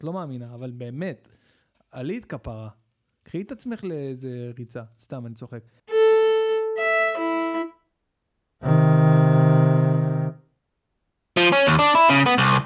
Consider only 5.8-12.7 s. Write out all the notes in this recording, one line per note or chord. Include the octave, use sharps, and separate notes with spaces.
A4
E5
E4
C3 D#3
F3
C#4
D#2
D4
E4
C#3
B3
C2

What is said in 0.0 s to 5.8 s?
לא מאמינה, אבל באמת, עלית כפרה. קחי את עצמך לאיזה ריצה, סתם, אני צוחק.